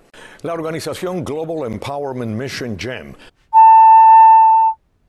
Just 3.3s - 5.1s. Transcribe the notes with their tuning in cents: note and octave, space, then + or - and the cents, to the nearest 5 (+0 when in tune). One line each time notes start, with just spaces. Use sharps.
A5 +20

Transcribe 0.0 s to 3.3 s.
La organización Global Empowerment Mission GEM,